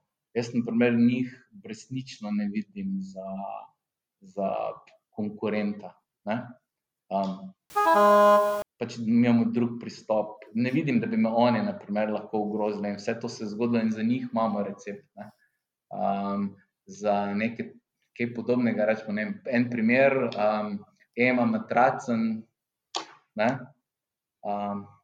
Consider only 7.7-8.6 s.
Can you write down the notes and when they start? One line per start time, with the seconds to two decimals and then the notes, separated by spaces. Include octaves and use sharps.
7.76 G#4
7.85 E4
7.95 G#3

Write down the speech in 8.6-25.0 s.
pač imamo drug pristop. Ne vidim, da bi me oni, na primer, lahko ogrozili in vse to se je zgodilo, in za njih imamo recept. Ne. Um, za nekaj, nekaj podobnega, rečemo, ne, en primer, um, Ema Matracen, ne, um,